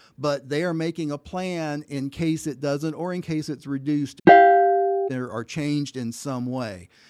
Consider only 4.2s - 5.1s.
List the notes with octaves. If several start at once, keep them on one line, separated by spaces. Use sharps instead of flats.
G4 F5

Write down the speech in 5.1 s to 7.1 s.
or, or changed in some way.